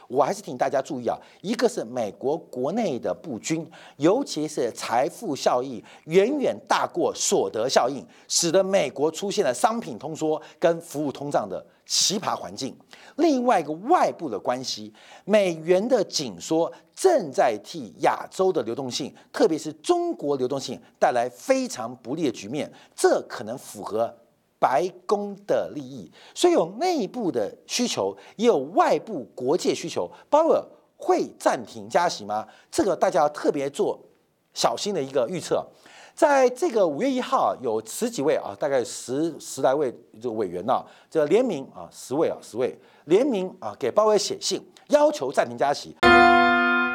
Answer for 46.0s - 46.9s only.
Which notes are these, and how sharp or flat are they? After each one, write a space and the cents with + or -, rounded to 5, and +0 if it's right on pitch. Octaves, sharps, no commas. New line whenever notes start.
B3 +0 F4 +0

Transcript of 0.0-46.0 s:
我还是提醒大家注意啊，一个是美国国内的不均，尤其是财富效应远远大过所得效应，使得美国出现了商品通缩跟服务通胀的奇葩环境。另外一个外部的关系，美元的紧缩正在替亚洲的流动性，特别是中国流动性带来非常不利的局面，这可能符合。白宫的利益，所以有内部的需求，也有外部国界需求。鲍尔会暂停加息吗？这个大家要特别做小心的一个预测。在这个五月一号，有十几位啊，大概十十来位这个委员呐，这联名啊，十位啊，十位联名啊，给鲍威尔写信，要求暂停加息。